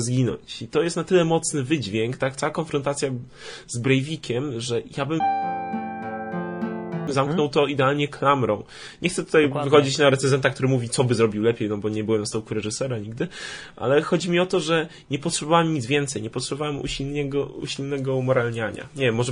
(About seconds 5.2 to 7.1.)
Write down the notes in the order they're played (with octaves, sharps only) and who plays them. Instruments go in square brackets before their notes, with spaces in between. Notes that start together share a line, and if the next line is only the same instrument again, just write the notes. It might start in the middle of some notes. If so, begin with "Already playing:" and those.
Already playing: [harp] A2 D4 [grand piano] G5
[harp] F2
A3
A2
F3
A3
E3